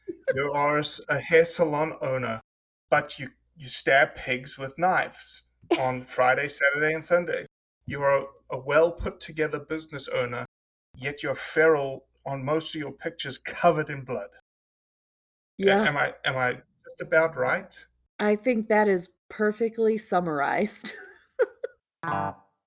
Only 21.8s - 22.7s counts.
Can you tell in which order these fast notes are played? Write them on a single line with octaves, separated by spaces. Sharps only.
E3 D3 G2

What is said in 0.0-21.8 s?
You are a hair salon owner, but you you stab pigs with knives on Friday, Saturday, and Sunday. You are a, well put together business owner, yet you're feral on most of your pictures covered in blood. Yeah, Am I am I just about right? I think that is perfectly summarized.